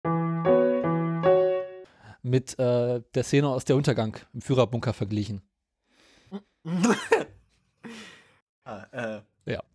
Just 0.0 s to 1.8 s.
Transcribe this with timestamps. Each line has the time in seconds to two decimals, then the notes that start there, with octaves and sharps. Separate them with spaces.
0.05 E3
0.45 B3 F#4 C#5
0.84 E3
1.23 F#4 C#5